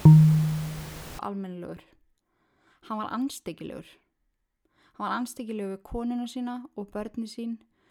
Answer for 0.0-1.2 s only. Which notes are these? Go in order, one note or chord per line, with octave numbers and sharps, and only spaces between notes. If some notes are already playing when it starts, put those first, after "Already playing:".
D#3